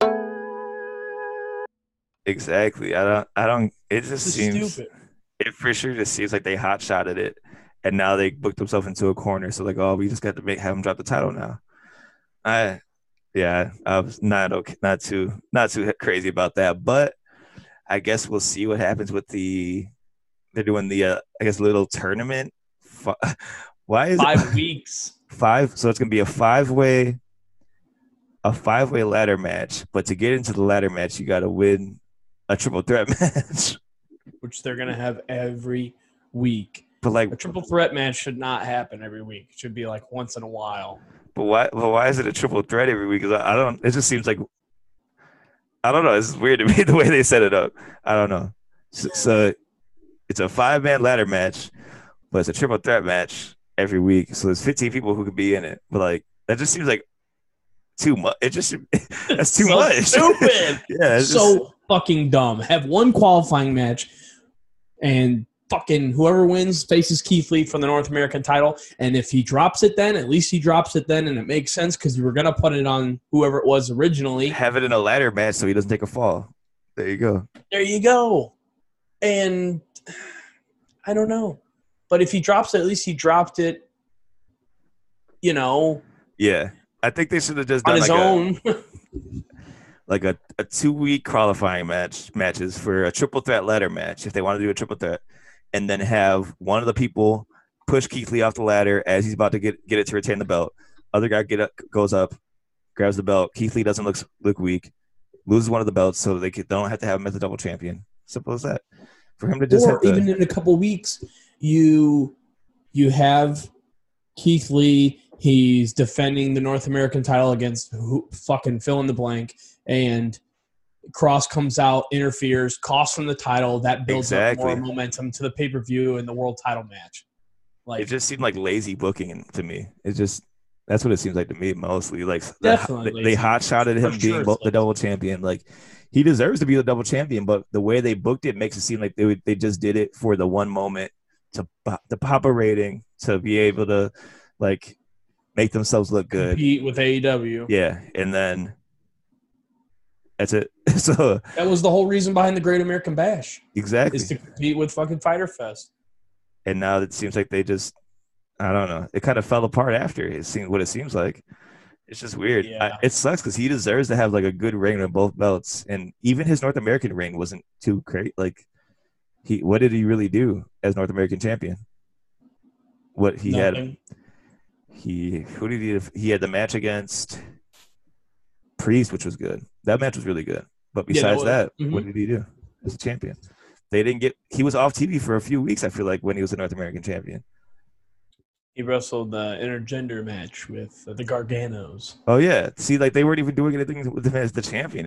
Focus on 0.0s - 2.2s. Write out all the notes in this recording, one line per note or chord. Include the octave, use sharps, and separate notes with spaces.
A3 B3 G#4 B4 G#5